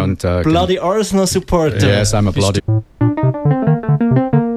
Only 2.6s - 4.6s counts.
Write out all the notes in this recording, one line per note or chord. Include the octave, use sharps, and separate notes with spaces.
A2
A#2 D4
D#4
C3
D4
D3
C4
A3
D#3 A#3
A3
D3
A#3
C3
C4
D3 A#3